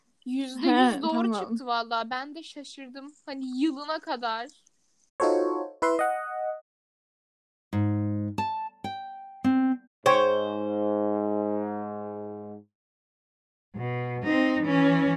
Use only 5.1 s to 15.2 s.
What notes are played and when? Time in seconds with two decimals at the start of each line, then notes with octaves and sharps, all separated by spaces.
5.20 D#4 F4 F#4 A4 C5 C#5
5.82 E4 B4 E5 C6
5.99 D#5 F#5
7.73 G#2
8.38 A5
8.84 G5
9.44 C4
10.06 G#2 C5 C#5 G5
13.76 B2
14.24 C4 D#4
14.62 E3 C#4